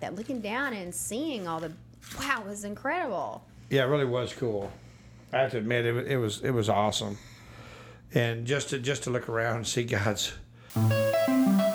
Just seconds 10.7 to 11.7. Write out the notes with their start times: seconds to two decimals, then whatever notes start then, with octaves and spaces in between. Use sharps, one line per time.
10.76 A2
10.91 C#5
11.13 E5
11.28 C4
11.46 G3
11.59 E5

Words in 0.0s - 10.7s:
that, looking down and seeing all the. Wow, it was incredible. Yeah, it really was cool. I have to admit, it, it was it was awesome, and just to just to look around and see God's